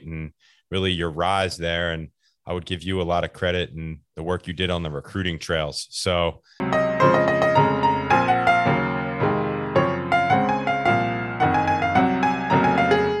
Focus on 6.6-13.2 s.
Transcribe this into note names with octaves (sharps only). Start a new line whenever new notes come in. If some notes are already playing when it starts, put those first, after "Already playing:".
Already playing: C#2 C3 F#3
D#5
F2 C#3 F3 G#3 C5
D#5
D#5
D#5
F1 F2 C#3 G#3 A#5
A#5
A#1 A#2 F3 C4 G#5
F#5
F5
D#2 C#3 F#3 A#3
F2 C3 D#3 G#3
F#2 C#3 F3 C4 C#5
F5
C#2 C#3 G#3 C4 F#5
G#5
F5
C2 A#2 F3 F5
F#1 F2 D#3 F#5
G#5
G#5
F5
C2 C3 F#3 F#5
G#5
F1 F2 C#3 F#3 A#3 A#5
G#5
F5
G#4